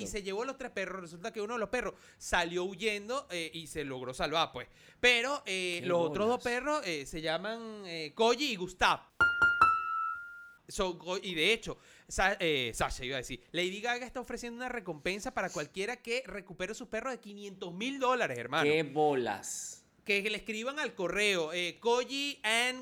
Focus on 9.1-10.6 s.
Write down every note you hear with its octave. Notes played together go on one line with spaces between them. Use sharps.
F6
F6
E6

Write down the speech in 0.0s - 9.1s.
y se llevó a los tres perros. Resulta que uno de los perros salió huyendo eh, y se logró salvar, pues. Pero eh, los otros dos perros eh, se llaman eh, Koji y Gustav.